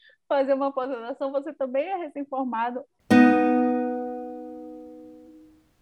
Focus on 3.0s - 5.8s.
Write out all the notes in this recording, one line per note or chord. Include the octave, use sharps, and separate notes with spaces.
B3 D#4 D#5